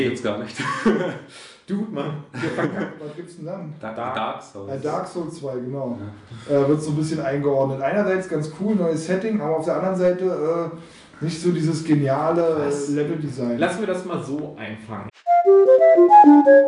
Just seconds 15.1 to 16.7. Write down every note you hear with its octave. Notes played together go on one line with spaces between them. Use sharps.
F5
G4
C5
E5
F4
G#5
D4
C#5